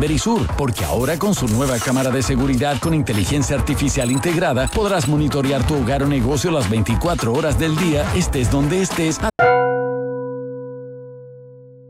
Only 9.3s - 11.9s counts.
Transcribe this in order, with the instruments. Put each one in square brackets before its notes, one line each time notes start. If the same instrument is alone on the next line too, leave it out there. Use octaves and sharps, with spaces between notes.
[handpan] C3 B4 [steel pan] F5 F#5